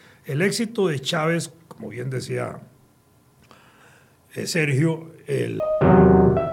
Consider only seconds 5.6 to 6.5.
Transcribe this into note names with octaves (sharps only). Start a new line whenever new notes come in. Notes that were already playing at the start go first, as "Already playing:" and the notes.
Already playing: D#5
E2 C3 D#3 F#3
E5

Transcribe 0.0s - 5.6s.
El éxito de Chávez, como bien decía eh, Sergio,